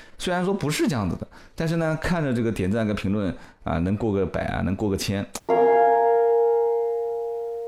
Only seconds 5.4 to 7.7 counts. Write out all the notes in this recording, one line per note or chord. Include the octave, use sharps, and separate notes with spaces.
A#4 F5 G#5